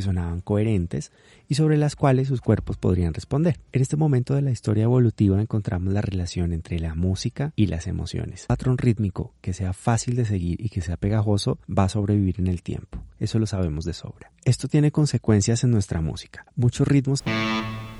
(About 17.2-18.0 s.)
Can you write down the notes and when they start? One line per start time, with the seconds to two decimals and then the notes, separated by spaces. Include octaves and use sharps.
17.27 A2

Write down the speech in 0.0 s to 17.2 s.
sonaban coherentes y sobre las cuales sus cuerpos podrían responder. En este momento de la historia evolutiva encontramos la relación entre la música y las emociones. Un patrón rítmico que sea fácil de seguir y que sea pegajoso va a sobrevivir en el tiempo. Eso lo sabemos de sobra. Esto tiene consecuencias en nuestra música. Muchos ritmos